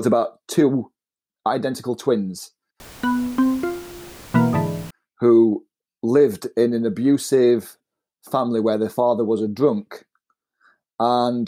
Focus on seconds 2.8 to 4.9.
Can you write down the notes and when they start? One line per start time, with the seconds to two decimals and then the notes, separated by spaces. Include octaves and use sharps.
3.03 B3
3.38 C4
3.63 F4
4.34 B2 E3 A#3
4.53 G#2 D3 E3